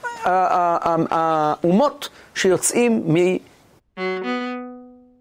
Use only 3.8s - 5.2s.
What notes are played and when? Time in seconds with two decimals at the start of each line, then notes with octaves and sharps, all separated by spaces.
3.97 F#3
4.25 B3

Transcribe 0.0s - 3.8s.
אה, האומות שיוצאים.